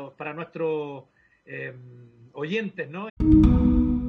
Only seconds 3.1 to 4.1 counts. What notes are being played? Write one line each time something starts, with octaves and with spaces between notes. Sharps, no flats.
D#4
G3
B3